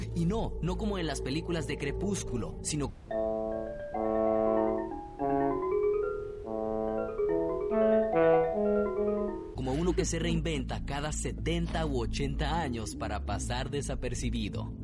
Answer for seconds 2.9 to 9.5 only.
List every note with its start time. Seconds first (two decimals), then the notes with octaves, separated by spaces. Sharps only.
3.10 A2 E5
3.52 D5
3.67 D5
3.80 D5
3.94 A2 F#5
4.04 E5
4.15 E5
4.26 F#5
4.35 E5
4.46 F#4
4.57 E4
4.67 F#4
4.78 E4
4.91 D4
5.19 C#3 D4
5.30 D4
5.40 E4
5.51 F#4
5.62 F#4
5.71 G#4
5.83 G#4
5.94 A4
6.03 B4
6.46 A2
6.88 C#5
6.98 B4
7.08 A4
7.18 G#4
7.28 E3 E4
7.40 E4
7.49 F#4
7.61 G#4
7.71 A3 A4
7.81 C#5
7.92 E5
8.02 E5
8.13 E3 F#5
8.23 E5
8.33 F#5
8.44 E5
8.54 G#3
8.65 B4
8.75 B4
8.86 F#4
8.97 G#3 G#4
9.07 A4
9.17 F#4
9.28 E4